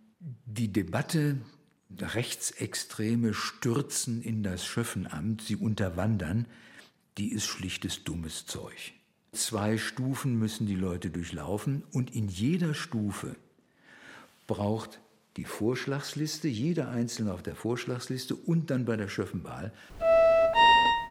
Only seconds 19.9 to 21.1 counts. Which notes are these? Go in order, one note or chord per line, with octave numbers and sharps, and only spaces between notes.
E5
A#5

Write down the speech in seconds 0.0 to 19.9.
die Debatte, Rechtsextreme stürzen in das Schöffenamt, sie unterwandern, die ist schlichtes dummes Zeug. Zwei Stufen müssen die Leute durchlaufen und in jeder Stufe braucht die Vorschlagsliste, jeder Einzelne auf der Vorschlagsliste und dann bei der Schöffenwahl